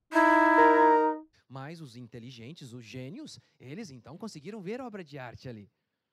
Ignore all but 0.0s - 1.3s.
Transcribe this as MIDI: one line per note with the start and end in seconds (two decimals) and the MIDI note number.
0.13 1.19 63
0.13 0.91 64
0.58 1.10 70